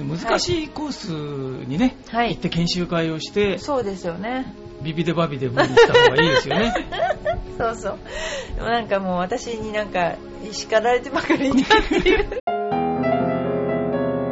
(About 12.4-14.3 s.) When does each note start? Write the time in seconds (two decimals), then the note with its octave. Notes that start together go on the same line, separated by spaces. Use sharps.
12.47 G#3 F5
12.71 E2 G5
12.96 C3
13.03 E5
13.12 F5
13.20 F3
13.28 E5
13.44 G#3 C#5
13.69 E2 E5
13.93 C3 C#5